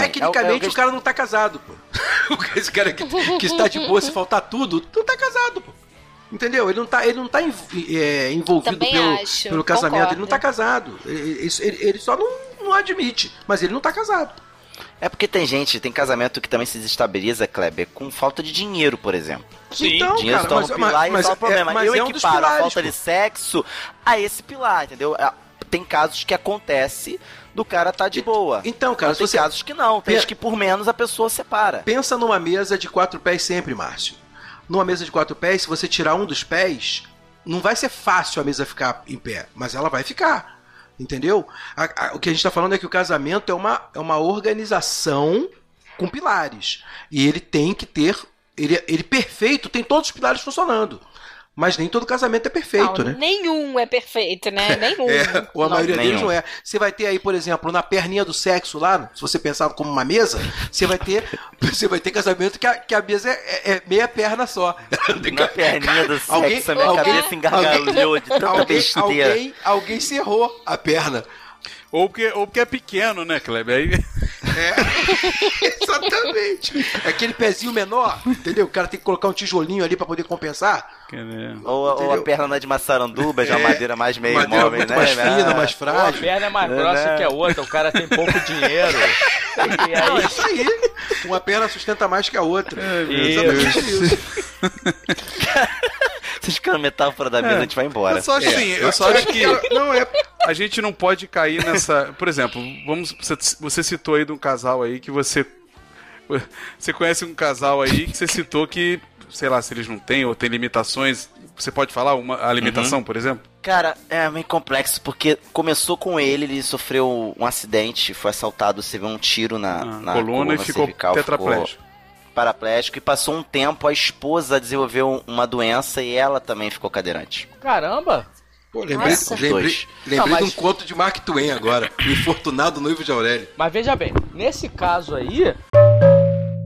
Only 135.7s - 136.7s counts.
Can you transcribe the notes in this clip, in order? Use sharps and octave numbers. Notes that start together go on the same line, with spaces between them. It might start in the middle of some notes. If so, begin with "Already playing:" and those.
A2 D5
E3 C#5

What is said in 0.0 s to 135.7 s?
Tecnicamente, É o- é o o cara não tá casado, pô. Esse cara que, que está de boa se faltar tudo, não tá casado, pô. Entendeu? Ele não tá, ele não tá env- é, envolvido Também pelo, acho, pelo casamento, concordo. ele não tá casado. Ele, ele- ele só não, não admite, mas ele não tá casado. É porque tem gente, tem casamento que também se desestabiliza, Kleber, com falta de dinheiro, por exemplo. Sim. Então, dinheiro cara, torna mas, um pilar mas, e mas, resolve o problema. é, mas Eu é um equiparo a pilares, falta pô. de sexo a esse pilar, entendeu? É, Tem casos que acontece do cara tá de boa. Então, cara, Mas tem você- casos que não. Tem Pe- gente que por menos a pessoa separa. Pensa numa mesa de quatro pés sempre, Márcio. Numa mesa de quatro pés, se você tirar um dos pés, não vai ser fácil a mesa ficar em pé, mas ela vai ficar. Entendeu? A- a- o que a gente está falando é que o casamento é uma, é uma organização com pilares. E ele tem que ter. Ele, ele perfeito tem todos os pilares funcionando. Mas nem todo casamento é perfeito, não, né? nenhum é perfeito, né? Nenhum. É, ou a Não. maioria deles Nenhum. não é. Você vai ter aí, por exemplo, na perninha do sexo lá, se você pensar como uma mesa, você vai ter, você vai ter casamento que a, que a mesa é, é- é meia perna só. Na perninha do sexo, Alguém- a minha alguém- cabeça engargalhou de tanta alguém, besteira. alguém, alguém cerrou a perna. Ou porque, ou porque é pequeno, né, Kleber? Aí... Exatamente. É Aquele pezinho menor, entendeu? O cara tem que colocar um tijolinho ali pra poder compensar. Ou, a- ou a perna não é de maçaranduba, já É, madeira mais meio madeira móvel, muito né? mais fina, Ah. mais Pô, a frágil. perna é mais É, grossa né? que a outra, o cara tem pouco dinheiro. E Não, é aí, isso aí. Uma perna sustenta mais que a outra. Isso. Exatamente isso. Vocês ficam metáfora da mesa, a gente vai embora. Eu só acho É, assim, eu só acho que Não, é. a gente não pode cair nessa. Por exemplo, vamos. Você, você citou aí de um casal aí que você. Você conhece um casal aí que você citou que, sei lá, se eles não têm ou têm limitações. Você pode falar uma, a limitação, Uhum. por exemplo? Cara, é meio complexo, porque começou com ele, ele sofreu um acidente, foi assaltado, recebeu um tiro na, Ah, na coluna e ficou cervical, tetraplégico. ficou paraplégico, e passou um tempo, a esposa desenvolveu uma doença e ela também ficou cadeirante. caramba! Pô, lembrei, Nossa. lembrei, Dois. lembrei Não, de mas- um conto de Mark Twain agora. O Infortunado Noivo de Aurélio. Mas veja bem, nesse caso aí,